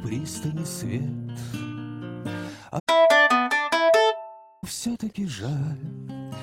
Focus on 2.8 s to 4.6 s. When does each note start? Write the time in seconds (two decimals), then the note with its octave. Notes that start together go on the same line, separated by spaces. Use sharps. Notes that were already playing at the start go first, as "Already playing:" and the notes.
2.89 E4
3.10 D4
3.30 B3
3.51 D4
3.72 E4
3.94 A4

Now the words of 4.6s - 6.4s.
все-таки жаль,